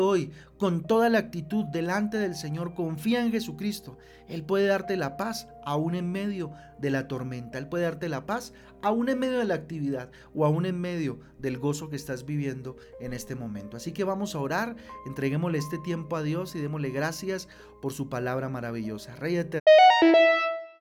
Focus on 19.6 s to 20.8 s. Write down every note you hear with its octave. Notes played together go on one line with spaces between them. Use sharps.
D#5
F#5
A#5
E4
E5